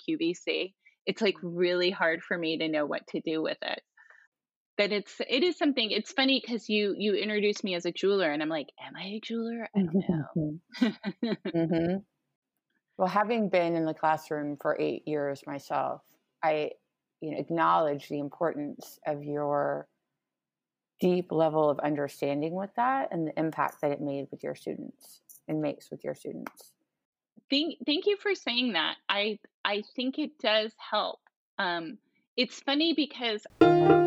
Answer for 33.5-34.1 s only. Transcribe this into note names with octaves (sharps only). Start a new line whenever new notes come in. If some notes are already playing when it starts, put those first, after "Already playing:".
D#3 F4
D#3
G4
F4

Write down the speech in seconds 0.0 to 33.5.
QVC. It's like really hard for me to know what to do with it. But it's it is something. It's funny because you you introduced me as a jeweler, and I'm like, am I a jeweler? I don't know. mm-hmm. Well, having been in the classroom for eight years myself, I you know acknowledge the importance of your deep level of understanding with that and the impact that it made with your students and makes with your students. Thank, thank you for saying that. I I think it does help. Um, it's funny because